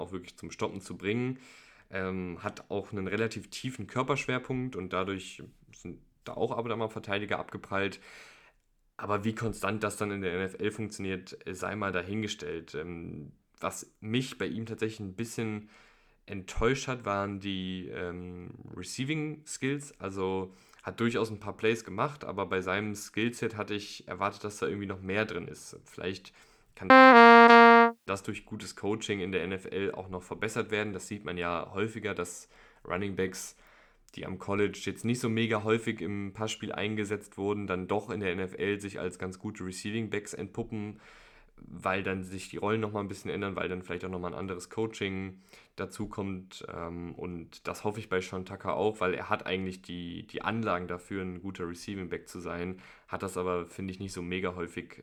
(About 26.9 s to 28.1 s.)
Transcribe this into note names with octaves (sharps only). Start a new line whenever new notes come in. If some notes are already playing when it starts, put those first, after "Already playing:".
Already playing: C4
A#3
A#3